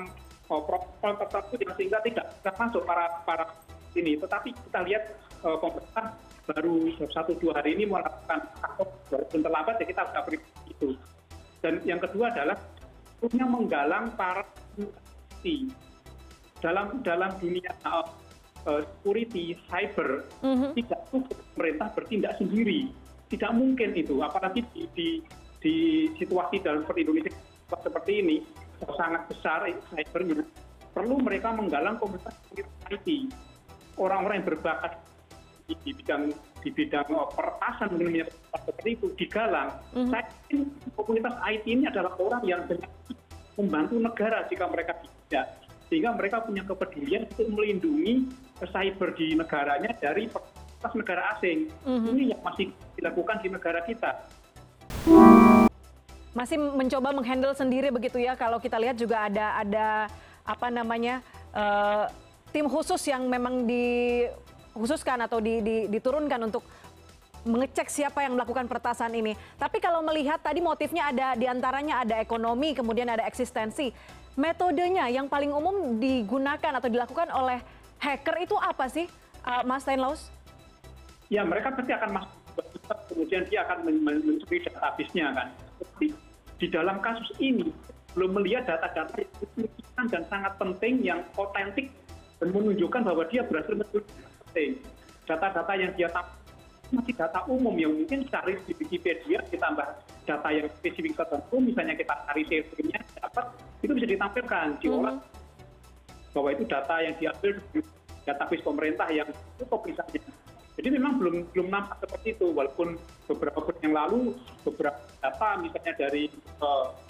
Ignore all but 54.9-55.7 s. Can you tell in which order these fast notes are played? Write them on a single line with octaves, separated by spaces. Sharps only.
E4 F#4 G4 A#3 G#3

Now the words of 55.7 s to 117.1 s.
masih mencoba menghandle sendiri begitu ya kalau kita lihat juga ada ada apa namanya uh, tim khusus yang memang dikhususkan atau di, di, diturunkan untuk mengecek siapa yang melakukan pertasan ini. Tapi kalau melihat tadi motifnya ada di antaranya ada ekonomi, kemudian ada eksistensi. Metodenya yang paling umum digunakan atau dilakukan oleh hacker itu apa sih, uh, Mas Steinlaus? Ya mereka pasti akan masuk kemudian dia akan mencuri database-nya kan. Tapi di dalam kasus ini belum melihat data-data yang signifikan dan sangat penting yang otentik dan menunjukkan bahwa dia berhasil mencuri penting. Data-data yang dia tahu masih data umum yang mungkin cari di Wikipedia ditambah data yang spesifik tertentu misalnya kita cari servernya dapat itu bisa ditampilkan diolah mm -hmm. bahwa itu data yang diambil dari database pemerintah yang cukup misalnya jadi memang belum belum nampak seperti itu walaupun beberapa bulan yang lalu beberapa data misalnya dari uh,